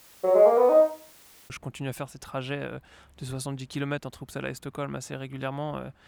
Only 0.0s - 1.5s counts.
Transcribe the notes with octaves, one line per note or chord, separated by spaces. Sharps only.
F#3
G#3
A#3
B3
D#4